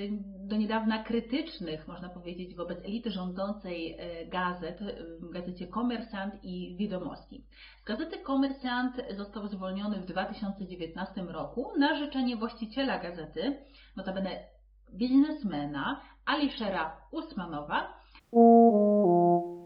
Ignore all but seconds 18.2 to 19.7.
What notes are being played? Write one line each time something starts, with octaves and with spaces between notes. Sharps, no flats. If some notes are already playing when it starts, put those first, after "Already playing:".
A#3
G#3
F3